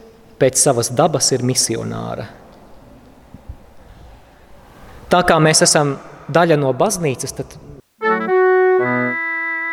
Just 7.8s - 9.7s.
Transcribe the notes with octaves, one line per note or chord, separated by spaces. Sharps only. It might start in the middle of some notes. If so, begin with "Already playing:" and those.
A2 F#3 A3 A4
F#4
E4
F#4
B2 B3 E4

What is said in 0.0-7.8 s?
pēc savas dabas ir misionāra. Tā kā mēs esam daļa no baznīcas, tad